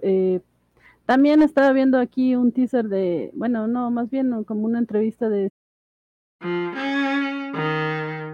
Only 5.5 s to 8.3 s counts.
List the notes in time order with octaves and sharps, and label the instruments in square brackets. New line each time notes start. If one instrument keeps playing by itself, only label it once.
[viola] F3
C#4
D#3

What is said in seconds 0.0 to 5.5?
Eh, también estaba viendo aquí un teaser de, bueno, no, más bien como una entrevista de